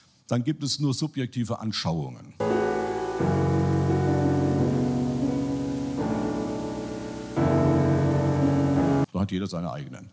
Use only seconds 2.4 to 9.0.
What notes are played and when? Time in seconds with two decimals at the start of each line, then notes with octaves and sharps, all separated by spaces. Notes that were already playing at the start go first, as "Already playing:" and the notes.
Already playing: A1 A2 E3 G#4 B4 C#5
2.50 F#4
3.20 F#1 F#2 E3
3.89 F#4
4.07 D4
4.24 C#4
4.42 A3
4.59 C#2 B2 B3
5.22 C#4
5.28 B3
5.97 B1 A2 E3 D4
7.37 F#1 E2 D3 E4
8.06 D4
8.42 C#4
8.76 C#2 C#3 E3 C#4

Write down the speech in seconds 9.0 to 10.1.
Da hat jeder seine eigenen.